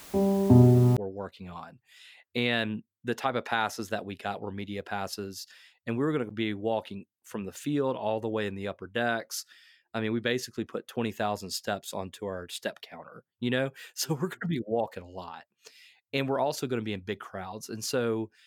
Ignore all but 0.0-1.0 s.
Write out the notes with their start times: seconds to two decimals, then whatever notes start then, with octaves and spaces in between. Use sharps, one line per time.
0.14 G3
0.50 B2